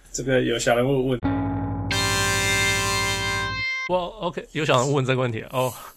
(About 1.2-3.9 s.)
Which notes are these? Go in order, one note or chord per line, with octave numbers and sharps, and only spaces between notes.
A1 G2 C#4
G3 C5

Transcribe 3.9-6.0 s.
我 OK，有小人问这个问题哦。